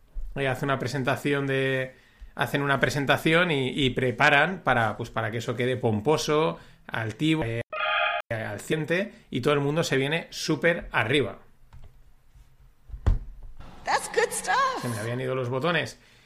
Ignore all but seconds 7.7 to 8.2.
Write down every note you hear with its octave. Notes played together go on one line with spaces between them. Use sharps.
D#5 F5 G5 G#5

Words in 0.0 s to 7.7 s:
Eh, hace una presentación de, hacen una presentación y, y preparan para, pues para que eso quede pomposo, altivo, eh,